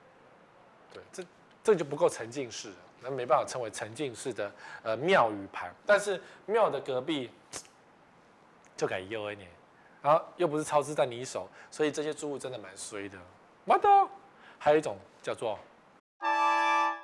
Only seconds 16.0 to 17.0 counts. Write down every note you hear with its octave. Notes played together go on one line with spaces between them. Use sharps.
E4 D5 G#5 A5 B5 D6